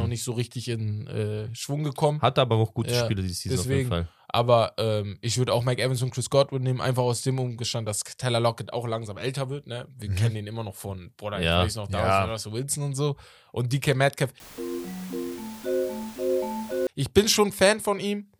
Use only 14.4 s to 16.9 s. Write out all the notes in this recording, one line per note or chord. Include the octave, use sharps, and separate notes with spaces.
C4 F4 A#4
F#3
C4 F4 A#4
A3
C4 F#4 C5 D#5
A3
C4 F#4 C5 D#5
A3
C4 F#4 C5 D#5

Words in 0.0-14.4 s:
noch nicht so richtig in äh, Schwung gekommen. Hat aber auch gute Ja, Spiele die Season deswegen. auf jeden Fall. Aber ähm, ich würde auch Mike Evans und Chris Godwin nehmen, einfach aus dem Umgestand, dass Tyler Lockett auch langsam älter wird. Ne? Wir kennen ihn immer noch von, boah, ich Ja. weiß noch, da ja. Russell Wilson und so. Und DK Metcalf.